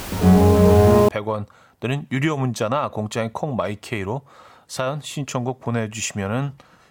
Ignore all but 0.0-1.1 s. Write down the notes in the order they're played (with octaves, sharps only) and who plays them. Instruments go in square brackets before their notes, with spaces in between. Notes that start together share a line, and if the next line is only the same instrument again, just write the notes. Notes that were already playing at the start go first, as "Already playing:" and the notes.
[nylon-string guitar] G#2
[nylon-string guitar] F#2 [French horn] G#3
[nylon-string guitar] F#2
F#2
G#2
A#2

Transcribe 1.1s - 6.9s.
100원, 또는 유료 문자나 공짜인 콩마이케이로 사연, 신청곡 보내주시면은